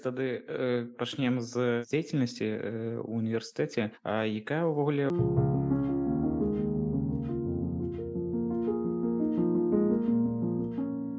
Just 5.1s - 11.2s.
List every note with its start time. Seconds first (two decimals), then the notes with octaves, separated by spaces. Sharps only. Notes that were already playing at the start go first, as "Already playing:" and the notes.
Already playing: F3
5.18 C#2
5.37 C#2
5.53 C#3
5.70 C#4
5.88 F4
6.06 D#2
6.23 D#3
6.41 G#3
6.58 D#2
6.76 D#2
6.93 C#3
7.11 A#3
7.29 F4
7.45 F2
7.63 F3
7.80 F4
7.98 A#4
8.15 F3
8.33 A#3
8.50 F4
8.67 G#4
8.85 F3
9.03 A#3
9.20 D#4
9.37 F3
9.55 F3
9.72 G#3
9.90 A#3
10.07 A#2
10.25 A#2
10.42 F3
10.59 A#3
10.78 C#4